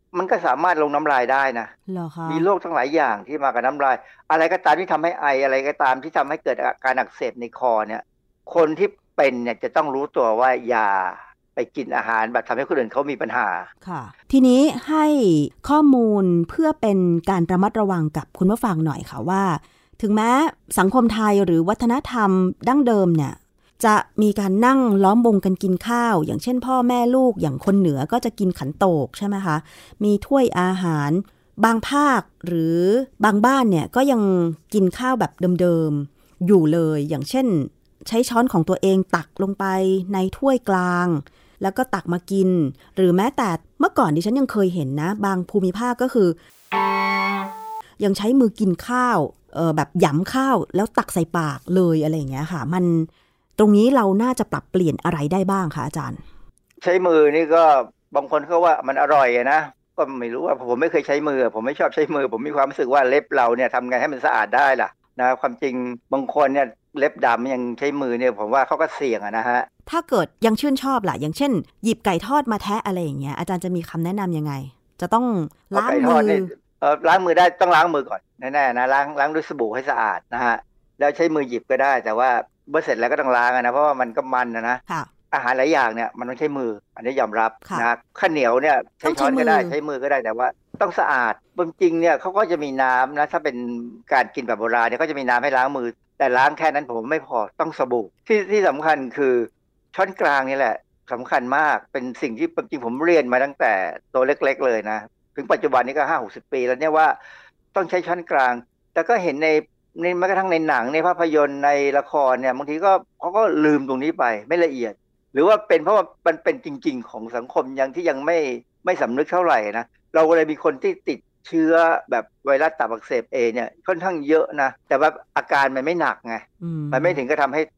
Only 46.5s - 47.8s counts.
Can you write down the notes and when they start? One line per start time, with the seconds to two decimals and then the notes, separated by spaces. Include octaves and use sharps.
46.73 G3 A4 F#5 A#5 B5 C#6